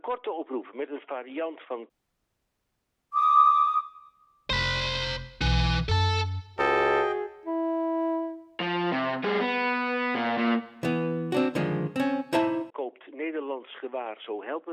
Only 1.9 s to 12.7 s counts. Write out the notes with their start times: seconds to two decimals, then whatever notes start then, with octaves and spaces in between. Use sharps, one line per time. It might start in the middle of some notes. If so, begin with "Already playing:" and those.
3.14 D6 D#6
4.50 F1 C5 B5
5.41 B1 E3 E4
5.89 F#2 A4 A5
6.59 C#2 F#4 G#4 A4 D#5 G5
7.46 E4
8.60 F3
8.92 C3
9.24 G3 G#4
9.40 B3
10.15 A#2
10.38 A#2
10.83 E3 B3
11.32 C4 D4 F#4
11.55 D3 D#3 F3 G#3
11.96 C4 C#4
12.33 D#4 E4 C5 E5 A5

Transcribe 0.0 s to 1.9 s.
korte oproep met een variant van